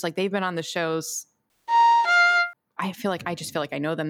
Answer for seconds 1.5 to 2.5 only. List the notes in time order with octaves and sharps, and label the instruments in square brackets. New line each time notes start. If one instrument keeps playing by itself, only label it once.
[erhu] A#5
F5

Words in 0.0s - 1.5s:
Like they've been on the shows